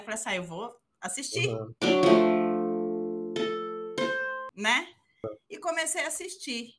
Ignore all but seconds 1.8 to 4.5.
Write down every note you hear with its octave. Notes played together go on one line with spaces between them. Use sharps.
F#3 D4 D6
F3 A3
A4
C5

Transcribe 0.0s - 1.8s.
Falei assim, ah, eu vou assistir, uhum.